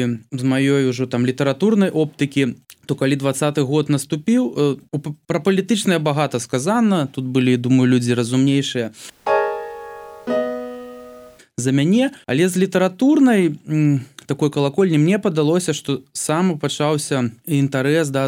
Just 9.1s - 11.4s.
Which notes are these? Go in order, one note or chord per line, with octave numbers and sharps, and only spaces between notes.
G#4 A#4 C#5 D#5 G#5 A5
B3 D#5